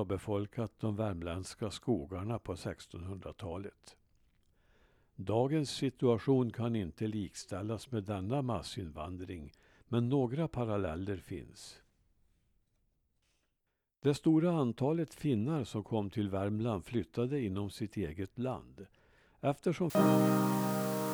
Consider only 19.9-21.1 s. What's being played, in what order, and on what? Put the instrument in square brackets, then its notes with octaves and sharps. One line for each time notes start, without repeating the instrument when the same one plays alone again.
[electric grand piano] C3 D#3 G3 D#5